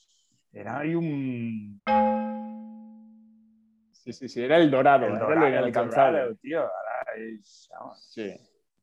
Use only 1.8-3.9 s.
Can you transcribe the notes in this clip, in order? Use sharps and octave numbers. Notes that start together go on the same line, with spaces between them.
A3 C5 G#5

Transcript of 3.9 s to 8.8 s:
Sí, sí, sí, era el dorado, el dorado, era el dorado, tío, ahora es, sí.